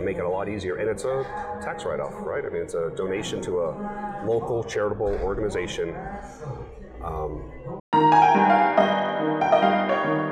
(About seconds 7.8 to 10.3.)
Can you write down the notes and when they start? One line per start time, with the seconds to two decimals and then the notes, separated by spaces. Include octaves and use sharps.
7.93 D#3 A#5
8.12 G#5
8.22 G5
8.35 G2
8.50 F5
8.77 G2 D#5
9.19 D#3
9.41 G5
9.52 D#5
9.62 G2 F5
9.89 C#5
10.04 D#3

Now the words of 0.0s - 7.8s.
I make it a lot easier, and it's a tax write-off, right? I mean, it's a donation to a local charitable organization. Um,